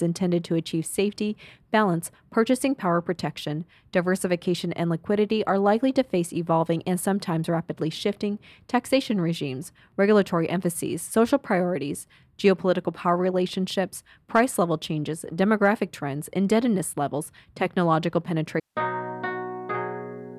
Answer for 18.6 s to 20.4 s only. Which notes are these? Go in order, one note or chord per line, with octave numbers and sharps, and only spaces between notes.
B2 F#3 D#4
F#4
B2 F#3 G#4